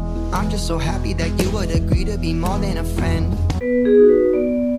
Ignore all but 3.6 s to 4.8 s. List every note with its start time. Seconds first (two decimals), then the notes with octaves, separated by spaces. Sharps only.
3.61 B3 B4
3.85 G#4
3.97 D#4 F#4
4.09 B4
4.33 B3 D5